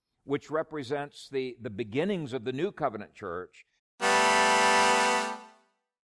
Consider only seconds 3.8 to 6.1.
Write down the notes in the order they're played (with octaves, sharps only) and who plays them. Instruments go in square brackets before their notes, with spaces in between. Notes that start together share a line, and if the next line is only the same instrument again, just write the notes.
[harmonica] G3 A3 B3